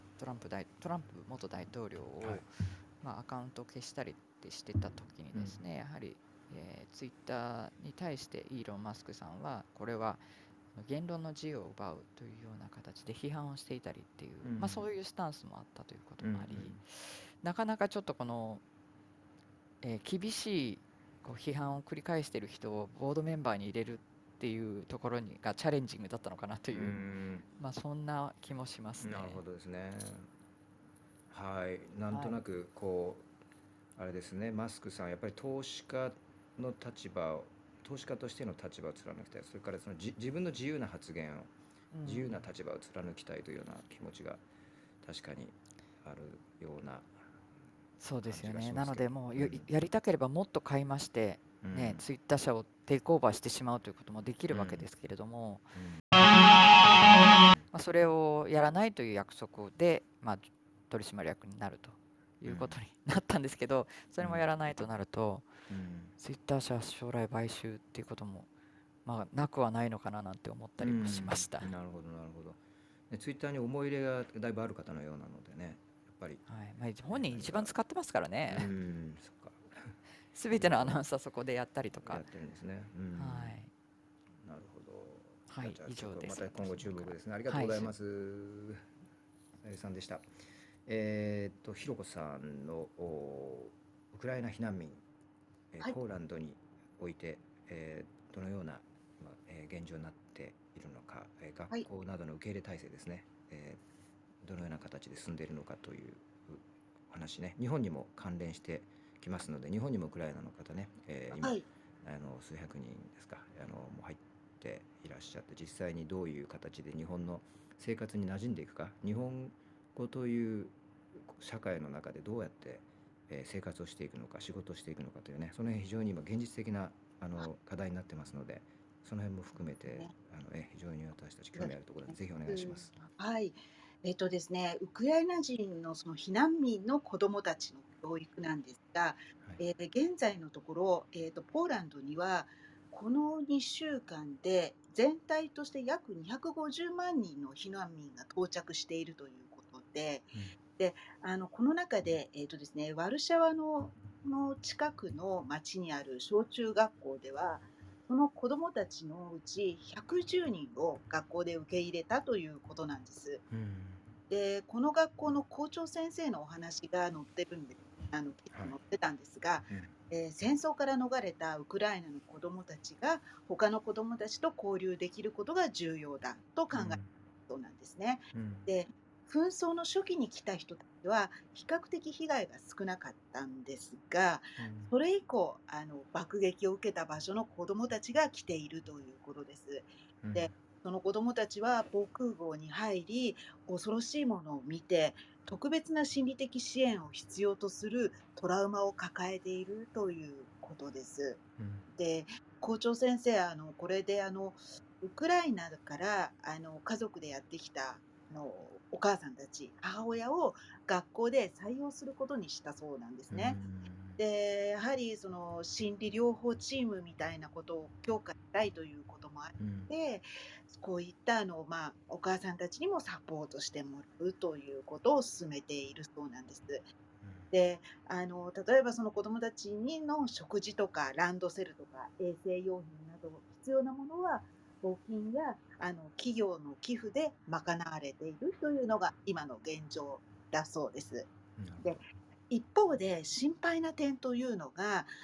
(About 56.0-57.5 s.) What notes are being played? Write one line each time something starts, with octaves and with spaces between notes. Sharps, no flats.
F#3
G#3
F#3
G#3
F#3
G#3
F#3
G#3
F#3
G#3
F#3
G#3
F#3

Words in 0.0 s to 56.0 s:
トランプ大トランプ元大統領を、はい。まあ、アカウントを消したりってしてた時にですね、やはり、えーツイッターに対してイーロン・マスクさんはこれは言論の自由を奪うというような形で批判をしていたりっていう、うん。まあ、そういうスタンスもあったということもあり、うん。なかなかちょっとこの、えー厳しいこう批判を繰り返している人をボードメンバーに入れるっていうところにがチャレンジングだったのかなという、うんまあ、そんな気もしますね。なるほどですね。はい、なんとなくこう、あれですね、マスクさんやっぱり投資家の立場を投資家としての立場を貫きたい、それからそのじ自分の自由な発言をうん自由な立場を貫きたいというような気持ちが確かにあるような。そうですよね。なのでもうようんやりたければもっと買いまして、ねうんツイッター社をテイクオーバーしてしまうということもできるわけですけれども、うん